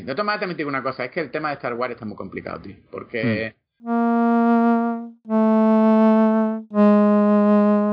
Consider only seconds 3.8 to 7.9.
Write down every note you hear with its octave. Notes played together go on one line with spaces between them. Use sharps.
A#3
A3
G#3